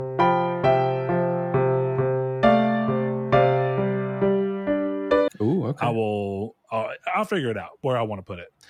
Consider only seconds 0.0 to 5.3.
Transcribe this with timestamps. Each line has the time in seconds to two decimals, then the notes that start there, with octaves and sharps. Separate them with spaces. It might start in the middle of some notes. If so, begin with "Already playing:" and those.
Already playing: C3
0.19 F3 G5 B5
0.63 C3 E5 G5
1.09 F3
1.54 C3
1.98 C3
2.43 A3 D5 F5
2.88 C3
3.32 C3 D5 F5
3.78 G3
4.21 G3
4.67 D4
5.11 D4 B4 D5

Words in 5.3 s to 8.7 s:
Ooh, okay. I will. Uh, I'll figure it out where I want to put it.